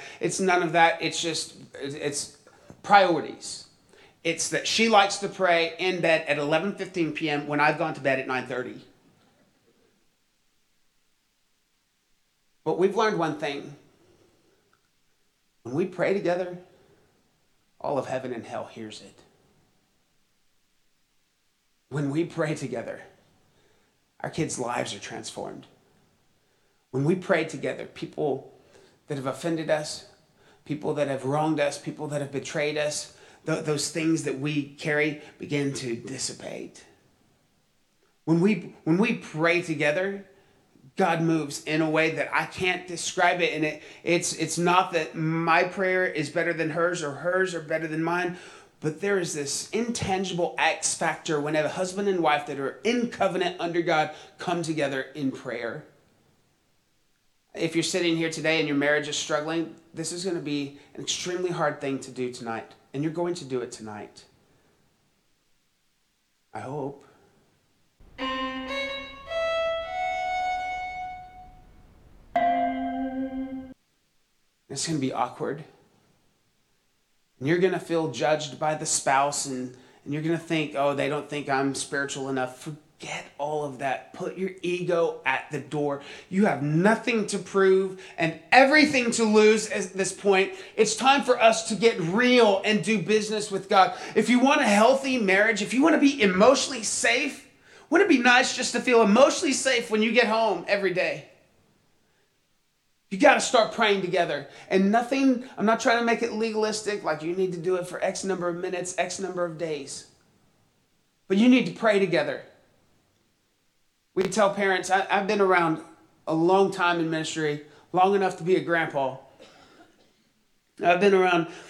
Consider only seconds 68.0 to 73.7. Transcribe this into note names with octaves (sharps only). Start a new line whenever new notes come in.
C4
C#5
E5
F#5
C4 F5